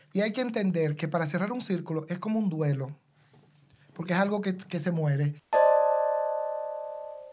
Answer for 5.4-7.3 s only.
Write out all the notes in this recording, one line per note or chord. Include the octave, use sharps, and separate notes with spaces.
C5 D5 D#5 A5